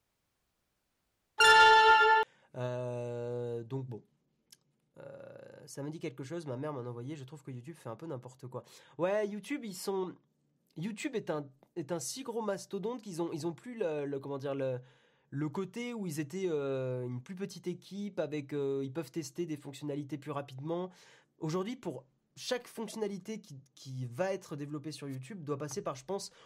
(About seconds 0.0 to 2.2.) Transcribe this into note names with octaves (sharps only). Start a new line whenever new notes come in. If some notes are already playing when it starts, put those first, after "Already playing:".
A4 F6 A6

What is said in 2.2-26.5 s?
donc bon. ça me dit quelque chose, ma mère m'en envoyé, je trouve que YouTube fait un peu n'importe quoi. Ouais, YouTube, ils sont. YouTube est un, est un si gros mastodonte qu'ils ont, ils ont plus le comment dire, le, le côté où ils étaient euh, une plus petite équipe avec euh, ils peuvent tester des fonctionnalités plus rapidement. Aujourd'hui, pour chaque fonctionnalité qui, va être développée sur YouTube doit passer par, je pense,